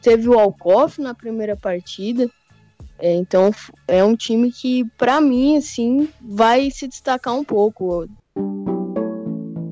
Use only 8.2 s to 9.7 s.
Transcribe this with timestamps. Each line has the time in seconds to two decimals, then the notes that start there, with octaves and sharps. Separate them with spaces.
8.36 G3 D4 G4
8.66 F#3 B3 E4 G4
8.96 A3 E4 A4 C#5
9.26 E3 A3 C#4
9.56 E3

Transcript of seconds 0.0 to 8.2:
Teve o Alcoff na primeira partida. É, então é um time que, para mim, assim, vai se destacar um pouco.